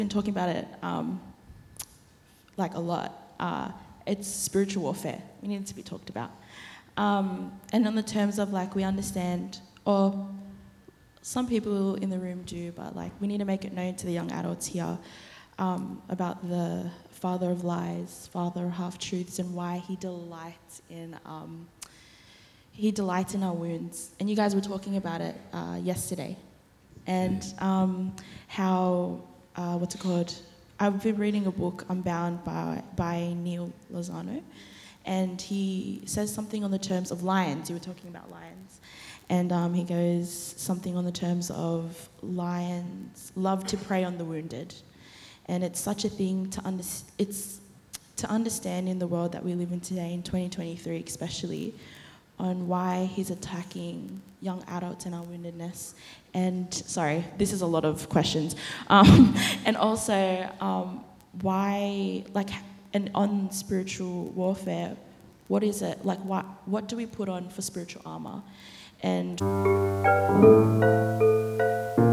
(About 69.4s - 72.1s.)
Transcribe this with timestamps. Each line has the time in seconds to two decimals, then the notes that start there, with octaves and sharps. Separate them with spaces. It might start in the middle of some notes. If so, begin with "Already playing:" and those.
Already playing: G2 G3
69.65 G4
70.04 B4 D5 G5
70.29 G3
70.35 G#3
70.42 A2 A3 A4
70.82 C5 F5
71.20 A4
71.59 C5 F5
71.98 A#2